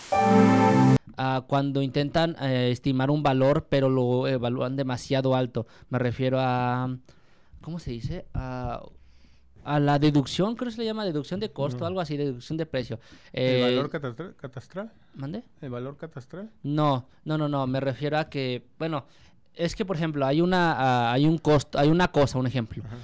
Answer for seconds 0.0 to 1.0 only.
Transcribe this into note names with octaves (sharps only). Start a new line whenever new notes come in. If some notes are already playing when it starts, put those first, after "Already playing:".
A2 G3 C4 A4 D5 G5
C3